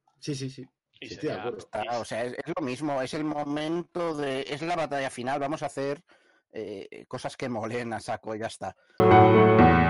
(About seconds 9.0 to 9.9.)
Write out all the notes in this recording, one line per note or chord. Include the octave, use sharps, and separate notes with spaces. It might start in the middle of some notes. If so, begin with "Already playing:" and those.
Already playing: A2 F#3 A3
A2 F#5
F#3 A3
E2